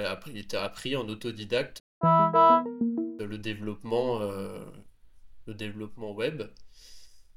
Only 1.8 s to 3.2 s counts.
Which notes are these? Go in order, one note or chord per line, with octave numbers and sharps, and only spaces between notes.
E3 E4
G#3
E4 A#4
B3
A#4
A#3
E4